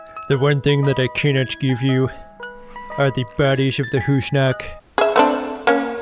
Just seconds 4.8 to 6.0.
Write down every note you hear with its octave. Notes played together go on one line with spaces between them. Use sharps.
G#4 E5
A3 C4 D4
A#3 C#4